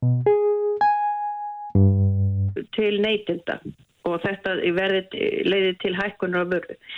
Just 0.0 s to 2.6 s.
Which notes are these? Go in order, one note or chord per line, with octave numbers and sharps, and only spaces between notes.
B2
G#4
G#5
G2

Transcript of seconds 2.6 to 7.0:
til neytinda og þetta leiði til hækkunar og vöru.